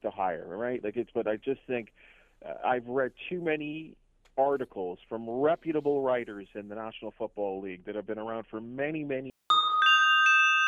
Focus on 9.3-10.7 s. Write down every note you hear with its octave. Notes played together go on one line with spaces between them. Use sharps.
D#6
G6 F7
E7